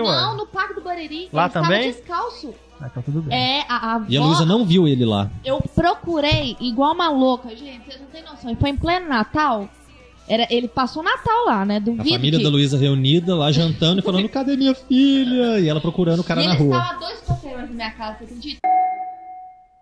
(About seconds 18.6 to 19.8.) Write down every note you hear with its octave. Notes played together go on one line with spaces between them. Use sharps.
F#5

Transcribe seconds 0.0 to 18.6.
Não, no Parque do Bariri. Lá ele também? Descalço. Ah, então tudo bem. É, a, a E a Luísa não viu ele lá. Eu procurei igual uma louca, gente. Vocês não têm noção. E foi em pleno Natal. Era, ele passou o Natal lá, né? A Duvido família que... da Luísa reunida lá jantando e falando: cadê minha filha? E ela procurando o cara e na ele rua. estava a dois quarteirões da minha casa, você acredita?